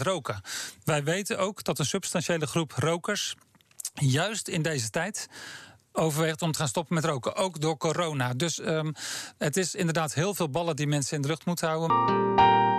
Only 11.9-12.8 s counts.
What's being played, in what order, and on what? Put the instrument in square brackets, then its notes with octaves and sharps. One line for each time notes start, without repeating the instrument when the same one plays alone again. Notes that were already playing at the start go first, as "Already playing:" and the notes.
Already playing: [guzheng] A#2 C4 [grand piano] A#5 D6
[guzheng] G3
[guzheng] A#2 [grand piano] G5 A#5